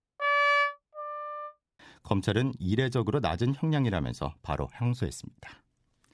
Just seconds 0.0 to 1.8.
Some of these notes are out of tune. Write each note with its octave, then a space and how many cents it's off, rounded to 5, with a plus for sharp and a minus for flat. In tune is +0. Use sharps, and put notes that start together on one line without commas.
D5 -35
D5 +20